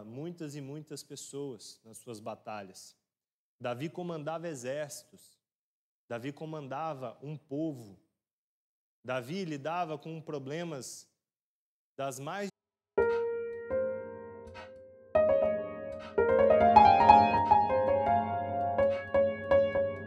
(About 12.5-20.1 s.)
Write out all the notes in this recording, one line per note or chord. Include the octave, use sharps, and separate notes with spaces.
A#4
C5
D#5
C#5
D#5
A#4
C5
C#5
D#5
F5
G#5
G5
A#5
G#5
A#5
G#5
C5
C#5
F5
C#5
C#5
C#5
C#5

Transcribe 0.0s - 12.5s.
muitas e muitas pessoas nas suas batalhas. Davi comandava exércitos. Davi comandava um povo. Davi lidava com problemas das mais